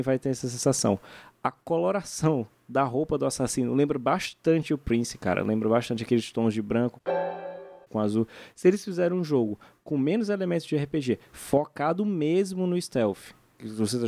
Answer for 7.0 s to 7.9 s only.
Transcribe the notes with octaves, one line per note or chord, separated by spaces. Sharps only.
F3 G4 C#5 G5 A5